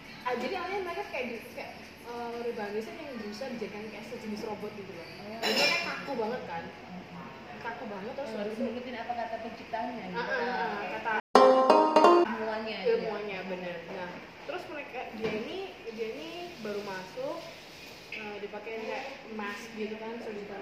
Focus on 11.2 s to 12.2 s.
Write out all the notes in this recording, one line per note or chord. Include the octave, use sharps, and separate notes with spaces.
C4
D#4
D#4
F4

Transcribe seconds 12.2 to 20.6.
ilmuannya gitu. ya. ilmuannya bener nah terus mereka dia ini dia ini baru masuk uh, dipakai kayak mask gitu kan surgical